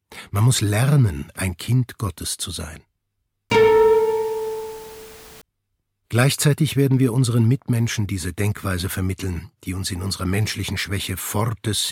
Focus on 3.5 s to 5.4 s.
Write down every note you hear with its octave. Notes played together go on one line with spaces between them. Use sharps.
A4 A#4